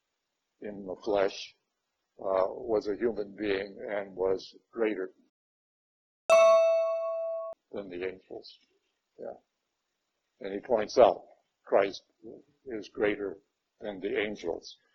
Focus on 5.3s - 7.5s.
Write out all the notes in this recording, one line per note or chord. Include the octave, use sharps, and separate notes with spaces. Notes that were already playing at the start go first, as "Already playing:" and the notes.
E5 C#6